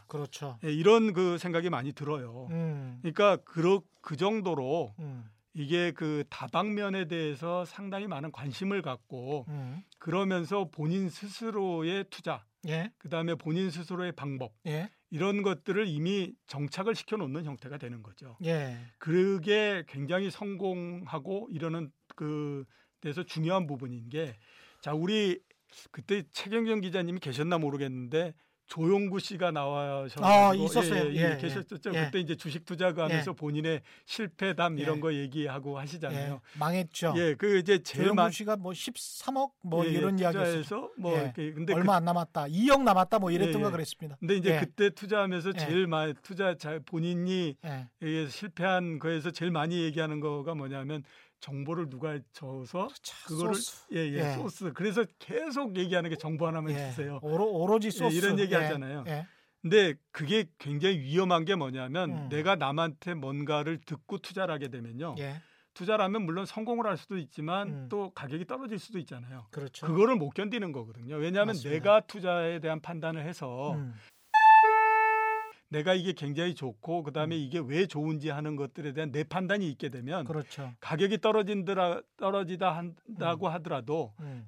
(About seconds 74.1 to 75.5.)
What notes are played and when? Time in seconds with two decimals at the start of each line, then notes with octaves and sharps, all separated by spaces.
74.34 A5
74.64 A4